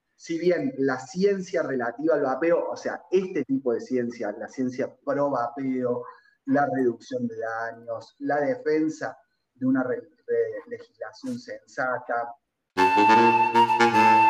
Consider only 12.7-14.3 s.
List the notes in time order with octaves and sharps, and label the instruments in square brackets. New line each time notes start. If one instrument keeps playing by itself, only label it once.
[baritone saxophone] F#2 [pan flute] A5
[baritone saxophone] G#2
A2
A#2
[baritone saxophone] A#2 [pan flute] A#5
[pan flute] A5
[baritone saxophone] A#2 [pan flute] G#5
[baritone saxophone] A2 [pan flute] A5